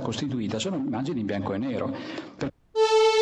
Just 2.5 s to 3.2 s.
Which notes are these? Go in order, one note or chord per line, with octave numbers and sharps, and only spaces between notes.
A4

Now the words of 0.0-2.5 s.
costituita sono immagini in bianco e nero. Per